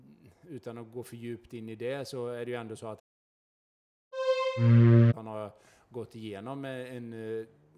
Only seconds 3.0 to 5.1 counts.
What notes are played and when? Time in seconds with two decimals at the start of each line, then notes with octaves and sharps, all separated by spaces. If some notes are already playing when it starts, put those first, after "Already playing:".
4.11 C5
4.56 A#2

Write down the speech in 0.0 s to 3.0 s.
utan att gå för djupt in i det så är det ju ändå så att